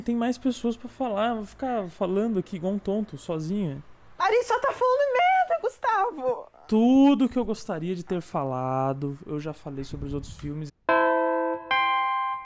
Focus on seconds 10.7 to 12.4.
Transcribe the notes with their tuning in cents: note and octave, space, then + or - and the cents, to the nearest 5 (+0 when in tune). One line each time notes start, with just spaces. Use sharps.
E4 +0 C5 -25 A5 +0
G5 +20 C6 +0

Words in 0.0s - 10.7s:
Tem mais pessoas para falar. Vou ficar falando aqui igual um tonto, sozinha. Ari só tá falando merda, Gustavo. Tudo que eu gostaria de ter falado, eu já falei sobre os outros filmes.